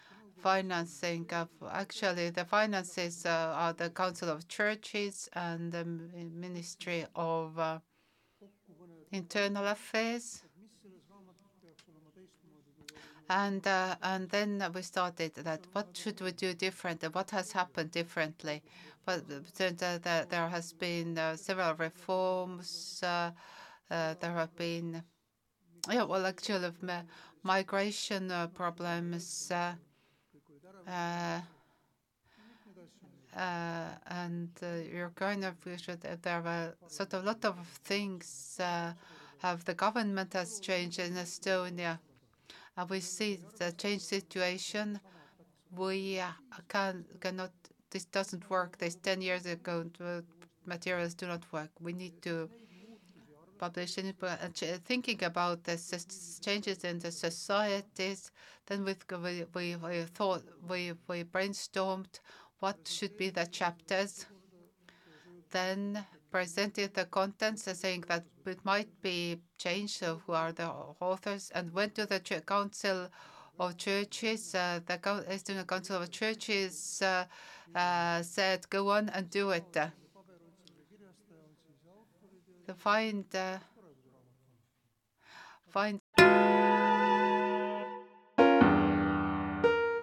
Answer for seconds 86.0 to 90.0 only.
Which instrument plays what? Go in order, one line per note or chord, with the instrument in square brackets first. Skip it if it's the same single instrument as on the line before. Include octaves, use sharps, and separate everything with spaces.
[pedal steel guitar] G#3 [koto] F4 [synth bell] F#4 [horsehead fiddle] B4 A5
[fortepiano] C#4 F4 A#4
E2 G2
A#4